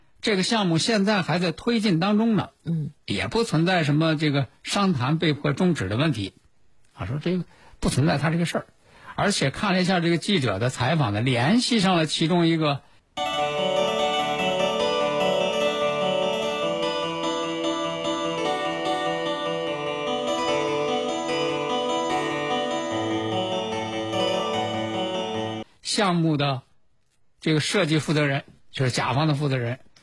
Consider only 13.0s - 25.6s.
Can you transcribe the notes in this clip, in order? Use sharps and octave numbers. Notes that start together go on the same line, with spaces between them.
D4 F#5
E5
D3 F#5
F#3
A3 D5
E5
D4 F#5
F#5
D3 E5
F#3 E5
A3 D5
D4 B4
D3
F#3 E5
A3
D5
D4 E5
D3
F#3
A3
E5
D4 D5
E3
D4 B4
E3
D4 E4
E3
D4 E4
E3
D4 E4
E3
A4
D4 F#4
E3
D4 F#4
E3
D4
E3
D3
D3
B3
E4 D5
B4
D3 A4
D3
B3
E4
D3 B4
D3
B3
E4
D3 F#4
D3
B3
E4
A2
A2
F#3
A3
A2 A4
A2
F#3 D5
B4
D5
A3
A2 F#5
A2
F#3
A3
A2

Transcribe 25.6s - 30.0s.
项目的这个设计负责人，就是甲方的负责人，